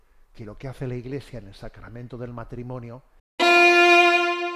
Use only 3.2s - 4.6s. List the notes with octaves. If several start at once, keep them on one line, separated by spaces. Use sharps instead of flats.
F4